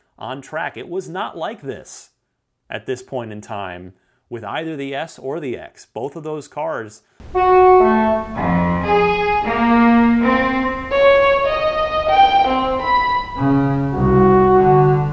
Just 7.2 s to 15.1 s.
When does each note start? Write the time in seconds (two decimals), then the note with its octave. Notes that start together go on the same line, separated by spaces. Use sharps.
7.34 F#4
7.80 A3
8.35 F2
8.84 G#4
9.44 A#3
10.23 C4
10.91 C#5
11.46 D#5
12.09 G5
12.48 C4
12.82 B5
13.37 C#3
13.95 C2 F#4
14.56 D3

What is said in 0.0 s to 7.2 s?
on track. It was not like this at this point in time with either the S or the X. Both of those cars